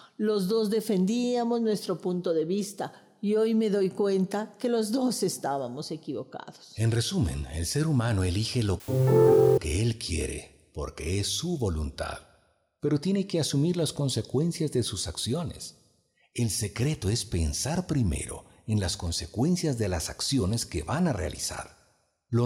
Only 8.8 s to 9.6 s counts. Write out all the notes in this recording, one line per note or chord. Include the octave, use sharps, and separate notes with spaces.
C3
F3 A#3 A4 A5
C3 G4 G5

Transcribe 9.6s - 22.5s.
que él quiere, porque es su voluntad, pero tiene que asumir las consecuencias de sus acciones. El secreto es pensar primero en las consecuencias de las acciones que van a realizar. Lo